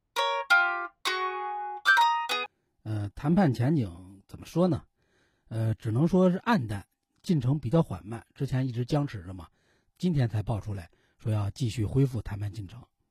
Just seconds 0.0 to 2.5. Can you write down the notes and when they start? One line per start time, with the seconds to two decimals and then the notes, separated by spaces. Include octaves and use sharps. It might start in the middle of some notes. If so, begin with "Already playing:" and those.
0.16 A#4 C#5
0.50 F4 G4
1.05 F#4 G#4 C#6
1.85 D6 E6 F#6 G6
1.97 A#5 D#6
2.29 B3 G#4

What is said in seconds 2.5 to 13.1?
呃，谈判前景怎么说呢？呃，只能说是暗淡，进程比较缓慢。之前一直僵持着嘛，今天才爆出来说要继续恢复谈判进程。